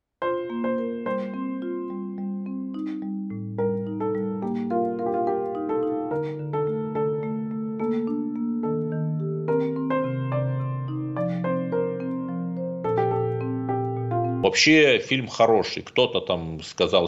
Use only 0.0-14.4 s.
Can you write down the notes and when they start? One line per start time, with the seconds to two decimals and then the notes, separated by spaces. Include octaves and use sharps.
0.22 F4 C5
0.50 A#3
0.64 C5
0.78 A#4
1.06 G3 C5
1.34 C4
1.62 F4
1.90 G3
2.18 G3
2.46 C4
2.74 D#4
3.02 G3
3.30 A2
3.58 G3 A#4
3.87 D#4
4.00 A4
4.15 G3
4.42 A#3 G4
4.70 F4 A#4
4.99 F4 A#4
5.06 G4
5.14 F4
5.27 G4 A#4
5.55 D#4
5.69 A4
5.83 D#4
6.11 D3 A#4
6.40 D3
6.53 A4
6.67 A3
6.95 D3 A4
7.23 A3
7.51 A3
7.80 A#3 A4
8.07 D4
8.36 A#3
8.63 D#3 A4
8.92 D#3
9.20 G4
9.48 C4 A#4
9.76 C4
9.90 C5
10.04 C3
10.32 C3 D5
10.60 C3
10.88 D#4
11.16 F3 D5
11.44 C4 C5
11.72 A#4 C5
12.00 C4
12.29 F3
12.57 C5
12.84 A#2 A4
12.98 G4
13.11 A#2 A4
13.41 C4
13.69 A#2 G4
13.97 A#2
14.11 F4
14.25 C4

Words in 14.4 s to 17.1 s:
вообще фильм хороший. Кто-то там сказал,